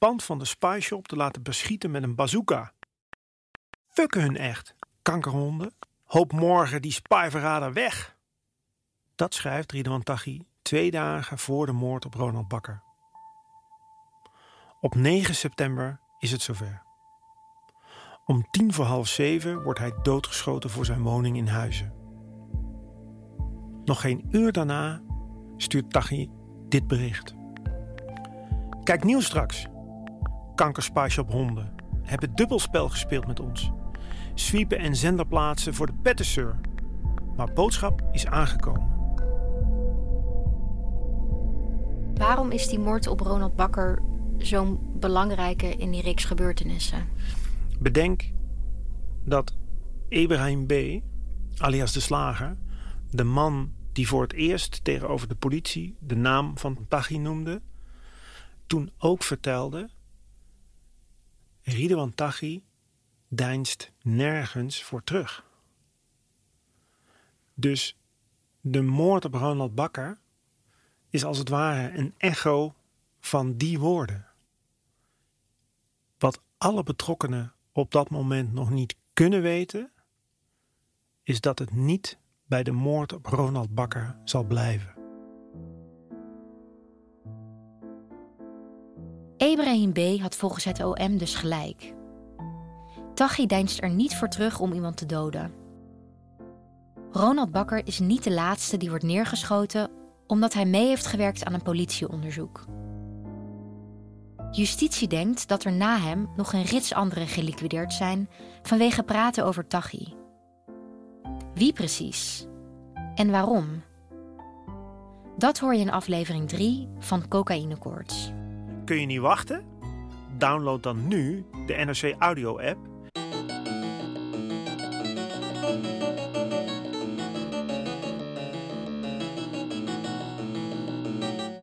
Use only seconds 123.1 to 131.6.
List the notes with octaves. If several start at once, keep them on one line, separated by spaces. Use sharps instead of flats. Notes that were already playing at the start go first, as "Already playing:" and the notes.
E3 G4
B1 A4
B1 F#5
A2 F#5
E3
B1
B1
A2
E3
B1 G5
F#5
B1
F#5
A2 E5
F#3 F#4
F#4
B1
G4
B1 F#4
D4
A2 E4
F#3 E4
B1 D4
B1 C#4
A2 D4
F#3 D4
B1 C#5
B1
A4
A2
E3 F#4
D2 E4
D2 D4
C#3 C#4
E3 B3
D2 C#4
D2
C#3
E3
D2
D2
C#3
E3 E4
B1 E4
B1 C#4
A2 E4
E3 F#4
B1 F#4
B1
A2
E3
B1
B1
A2
F#3 G4
G4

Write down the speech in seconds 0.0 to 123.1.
pand van de spyshop te laten beschieten met een bazooka. Fucken hun echt, kankerhonden. Hoop morgen die spyverrader weg. Dat schrijft Ridwan Taghi twee dagen voor de moord op Ronald Bakker. Op 9 september is het zover. Om tien voor half zeven wordt hij doodgeschoten voor zijn woning in Huizen. Nog geen uur daarna stuurt Taghi dit bericht. Kijk nieuws straks. Kankerspaasje op honden. Hebben dubbelspel gespeeld met ons. Sweepen en zenderplaatsen voor de pettenseur. Maar boodschap is aangekomen. Waarom is die moord op Ronald Bakker zo'n belangrijke in die reeks gebeurtenissen? Bedenk dat Ibrahim B., alias de slager, de man die voor het eerst tegenover de politie de naam van Taghi noemde, toen ook vertelde: Ridwan Taghi deinst nergens voor terug. Dus de moord op Ronald Bakker is als het ware een echo van die woorden. Wat alle betrokkenen op dat moment nog niet kunnen weten, is dat het niet bij de moord op Ronald Bakker zal blijven. Ibrahim B. had volgens het OM dus gelijk. Taghi deinst er niet voor terug om iemand te doden. Ronald Bakker is niet de laatste die wordt neergeschoten omdat hij mee heeft gewerkt aan een politieonderzoek. Justitie denkt dat er na hem nog een rits anderen geliquideerd zijn vanwege praten over Taghi. Wie precies? En waarom? Dat hoor je in aflevering 3 van Cocaïnekoorts. Kun je niet wachten? Download dan nu de NRC Audio app